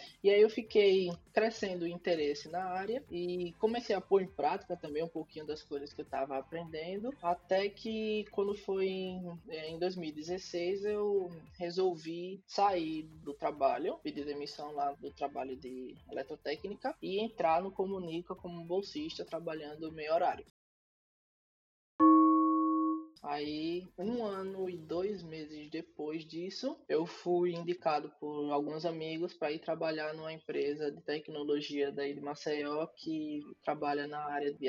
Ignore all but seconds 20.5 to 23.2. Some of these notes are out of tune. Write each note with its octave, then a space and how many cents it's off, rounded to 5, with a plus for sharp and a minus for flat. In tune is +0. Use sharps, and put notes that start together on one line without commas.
D#4 +35 C5 +0 C#6 +0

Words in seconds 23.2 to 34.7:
Aí, um ano e dois meses depois disso, eu fui indicado por alguns amigos para ir trabalhar numa empresa de tecnologia daí de Maceió que trabalha trabalha na área de